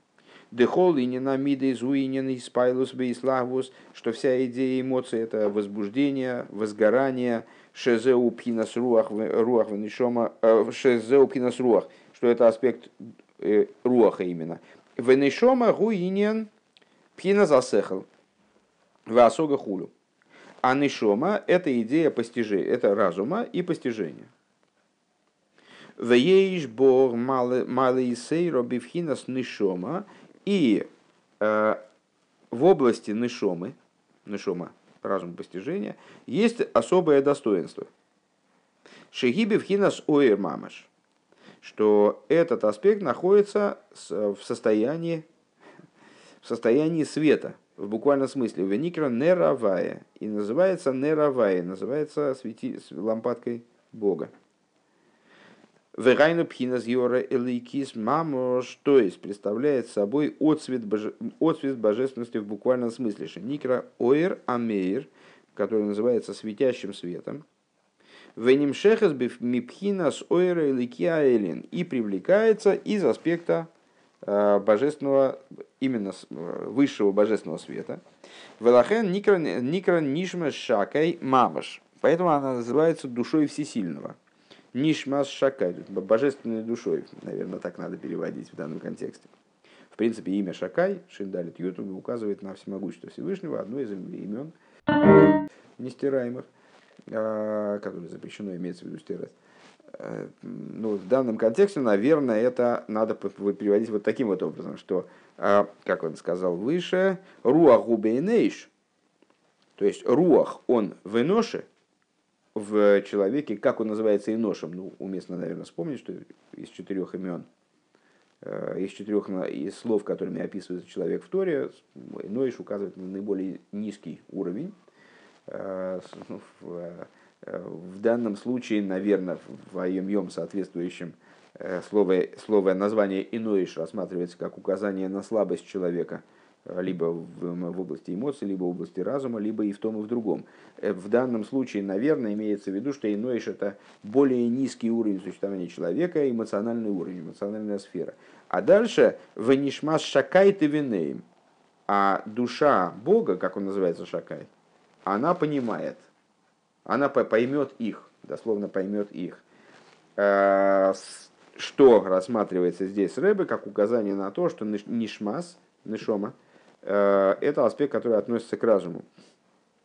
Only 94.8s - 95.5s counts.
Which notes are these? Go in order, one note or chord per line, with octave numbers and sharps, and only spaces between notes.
D4
D#3 G3 D4 D#4
D#4